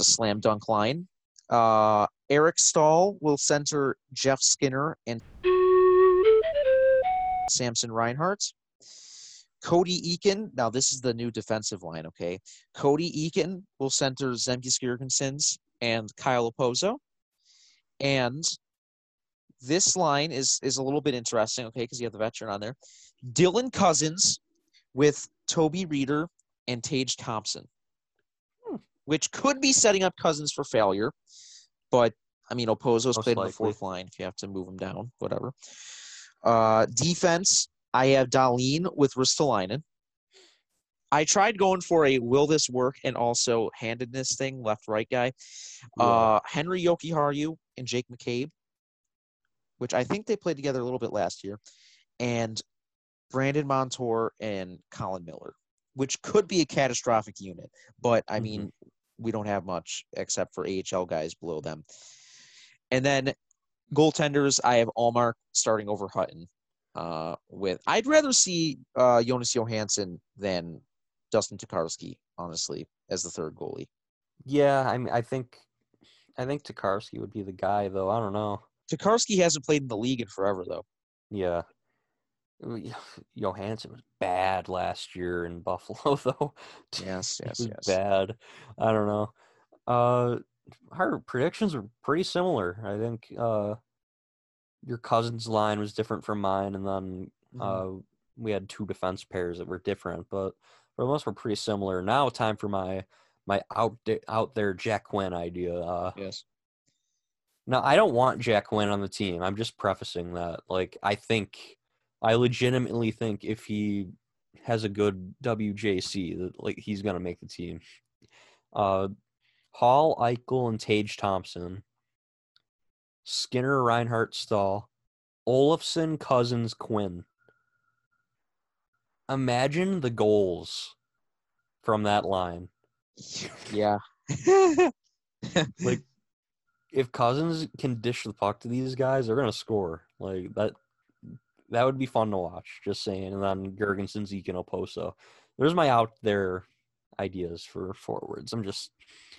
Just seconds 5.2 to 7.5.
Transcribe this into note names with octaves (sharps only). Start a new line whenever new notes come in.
F#4
A4
E5
D5
C5
F#5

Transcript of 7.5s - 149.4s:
Samson Reinhart. Cody Eakin, now this is the new defensive line, okay? Cody Eakin will center Zemgus Girgensons and Kyle Okposo. And this line is is a little bit interesting, okay, because you have the veteran on there. Dylan Cozens with Toby Rieder and Tage Thompson, hmm. which could be setting up Cozens for failure. But I mean, Okposo's Most played likely. in the fourth line. If you have to move him down, whatever. Uh, defense, I have Dahlin with Ristolainen. I tried going for a will this work and also handedness thing, left right guy. Yeah. Uh, Henri Jokiharju and Jake McCabe, which I think they played together a little bit last year, and Brandon Montour and Colin Miller, which could be a catastrophic unit. But I mean, mm-hmm. we don't have much except for AHL guys below them. And then goaltenders, I have Ullmark starting over Hutton. Uh, with I'd rather see uh, Jonas Johansson than Dustin Tokarski, honestly, as the third goalie. Yeah, I mean, I think, I think Tokarski would be the guy, though. I don't know. Tokarski hasn't played in the league in forever, though. Yeah. Johansson was bad last year in Buffalo, though. Yes, yes, yes. Bad. I don't know. Uh, our predictions are pretty similar. I think uh, your cousin's line was different from mine, and then mm-hmm. uh, we had two defense pairs that were different, but for the most part, pretty similar. Now, time for my my out out there Jack Quinn idea. Uh, yes. Now, I don't want Jack Quinn on the team. I'm just prefacing that. Like, I think, I legitimately think if he has a good WJC, that like he's gonna make the team. Uh, Hall, Eichel, and Tage Thompson, Skinner, Reinhart, Staal, Olofsson, Cozens, Quinn. Imagine the goals from that line. Yeah. like if Cozens can dish the puck to these guys, they're gonna score. Like that that would be fun to watch, just saying. And then Girgensons, Zeke, and Okposo. There's my out there ideas for forwards. I'm just